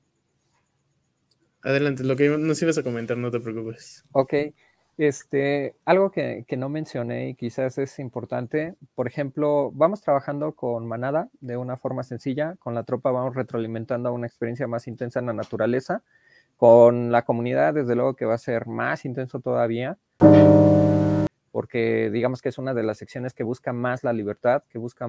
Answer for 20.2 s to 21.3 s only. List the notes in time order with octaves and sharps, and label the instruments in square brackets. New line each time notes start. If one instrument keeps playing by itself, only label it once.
[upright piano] G#2 D#3 G3 D4